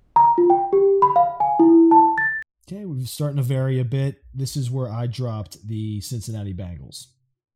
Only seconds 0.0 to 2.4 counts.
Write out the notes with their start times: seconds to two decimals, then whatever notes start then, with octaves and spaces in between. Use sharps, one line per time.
0.16 A#5
0.38 F4
0.50 G5
0.73 G4
1.02 B5
1.16 F5
1.40 G#5
1.59 E4
1.91 A5
2.18 A6